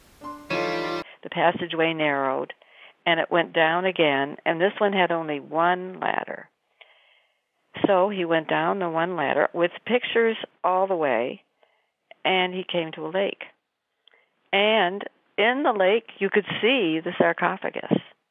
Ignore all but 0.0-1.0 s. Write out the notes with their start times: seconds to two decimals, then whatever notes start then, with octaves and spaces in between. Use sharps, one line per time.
0.21 D4 C6
0.50 E3 G3 D#4 F4 A4 C#5 D#7 E7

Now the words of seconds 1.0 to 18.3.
The passageway narrowed, and it went down again. And this one had only one ladder. So he went down the one ladder with pictures all the way, and he came to a lake. And in the lake, you could see the sarcophagus.